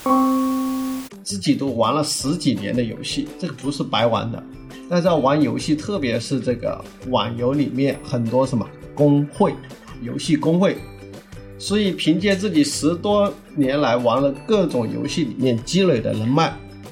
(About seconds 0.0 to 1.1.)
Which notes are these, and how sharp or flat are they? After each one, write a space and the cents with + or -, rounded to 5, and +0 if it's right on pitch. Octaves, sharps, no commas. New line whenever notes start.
C4 +0 C#6 +0